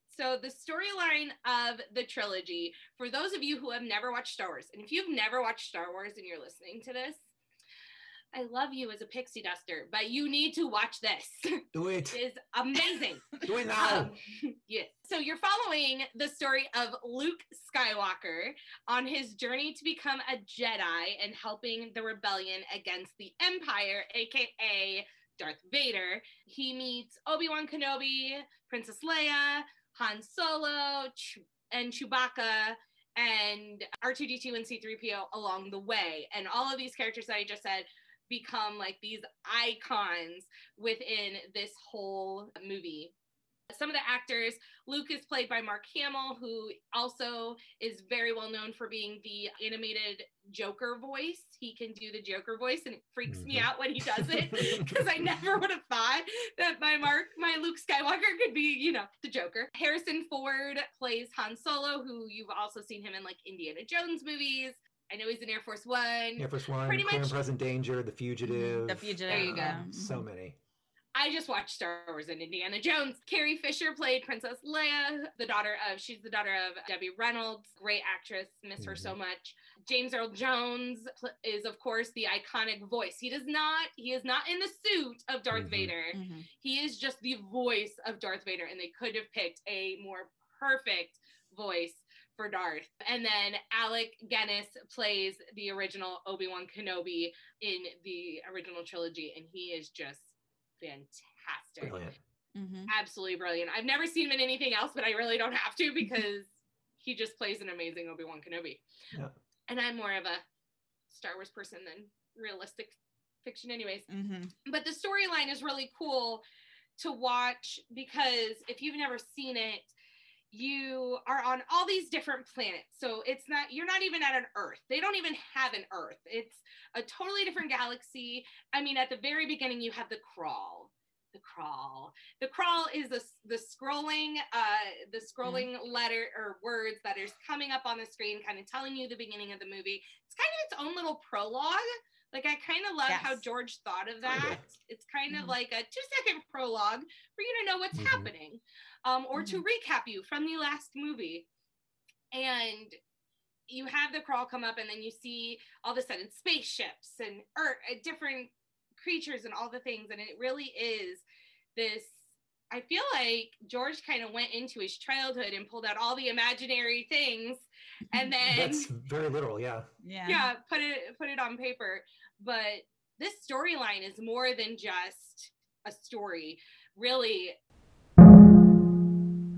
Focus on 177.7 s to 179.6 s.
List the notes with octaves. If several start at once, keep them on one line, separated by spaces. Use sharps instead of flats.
F3 G#3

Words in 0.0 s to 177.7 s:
So the storyline of the trilogy, for those of you who have never watched Star Wars, and if you've never watched Star Wars and you're listening to this, I love you as a pixie duster, but you need to watch this. Do it. It is amazing. Do it now. Um, yes. So you're following the story of Luke Skywalker on his journey to become a Jedi and helping the rebellion against the Empire, aka Darth Vader. He meets Obi-Wan Kenobi, Princess Leia, Han Solo, and Chewbacca and R2D2 and C3PO along the way. And all of these characters that I just said become like these icons within this whole movie. Some of the actors, Luke is played by Mark Hamill, who also is very well known for being the animated Joker voice. He can do the Joker voice, and it freaks me Mhm. out when he does it because I never would have thought that my Mark, my Luke Skywalker could be, you know, the Joker. Harrison Ford plays Han Solo, who you've also seen him in like Indiana Jones movies. I know he's in Air Force One. Air Force One, Pretty Clear and much- Present Danger, The Fugitive. The Fugitive. There you go. yeah. So many. I just watched Star Wars and Indiana Jones. Carrie Fisher played Princess Leia, the daughter of, she's the daughter of Debbie Reynolds, great actress, miss her so much. James Earl Jones is, of course, the iconic voice. He does not, he is not in the suit of Darth Mhm. Vader. Mhm. He is just the voice of Darth Vader, and they could have picked a more perfect voice for Darth. And then Alec Guinness plays the original Obi Wan Kenobi in the original trilogy, and he is just fantastic. Brilliant. Mhm. Absolutely brilliant. I've never seen him in anything else, but I really don't have to because he just plays an amazing Obi Wan Kenobi. Yeah. And I'm more of a Star Wars person than realistic fiction, anyways Mhm. but the storyline is really cool to watch because if you've never seen it you are on all these different planets. So it's not you're not even at an earth. They don't even have an earth. It's a totally different galaxy. I mean at the very beginning you have the crawl the crawl. The crawl is the, the scrolling uh the scrolling letter or words that is coming up on the screen kind of telling you the beginning of the movie. It's kind of its own little prologue like I kind of love Yes. how George thought of that. Kinda. It's kind of Mhm. like a two second prologue for you to know what's Mhm. happening, um, or to recap you from the last movie. And you have the crawl come up, and then you see all of a sudden spaceships and er, uh, different creatures and all the things. And it really is this. I feel like George kind of went into his childhood and pulled out all the imaginary things, and then That's very literal, yeah. Yeah. yeah put it put it on paper but this storyline is more than just a story really